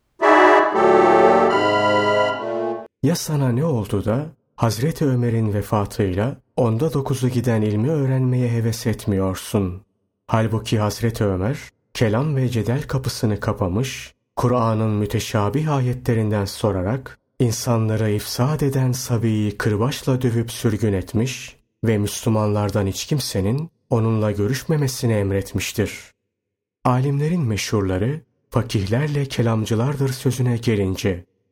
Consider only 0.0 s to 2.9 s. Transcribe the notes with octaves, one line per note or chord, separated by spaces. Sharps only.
D#4 E4 F#4 G#4 D5 E5
D#2 A#2 F#3 A3 G4 A4
G#2 C3 G#3 B5 F6
A#2 A3